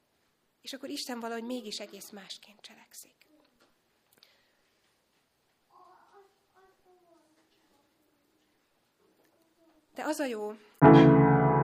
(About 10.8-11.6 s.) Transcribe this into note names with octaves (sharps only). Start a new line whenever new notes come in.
D2 C#3 E3 A3